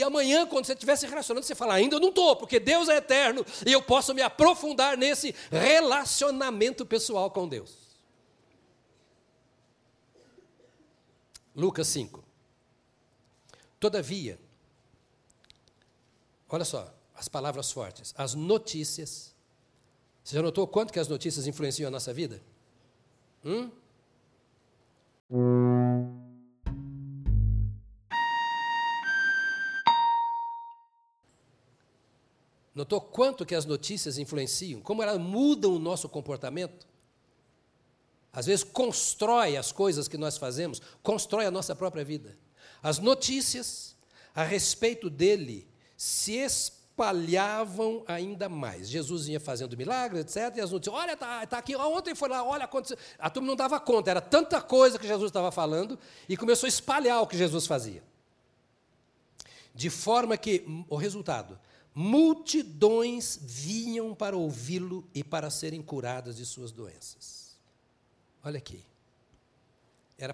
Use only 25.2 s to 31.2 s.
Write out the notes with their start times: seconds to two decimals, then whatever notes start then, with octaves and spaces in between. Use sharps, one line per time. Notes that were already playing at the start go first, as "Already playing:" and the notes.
25.33 B2
26.66 C#3
27.26 G#1
28.12 A#5
29.05 G6
29.87 A#5